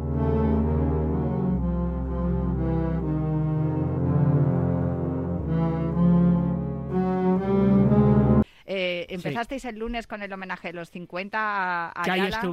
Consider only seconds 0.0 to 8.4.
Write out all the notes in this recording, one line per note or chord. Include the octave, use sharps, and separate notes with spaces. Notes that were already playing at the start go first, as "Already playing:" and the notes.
Already playing: D#2 C#3
A3
A#3
F#3
C2 C3 F3
F3
E3
D#3
F2 C3
D3
D3
D#3
D2 C#3 E3
F3
F#3
D2 C3 G3
G#3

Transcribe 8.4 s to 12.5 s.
Eh, empezasteis el lunes con el homenaje de los 50 a, que, ahí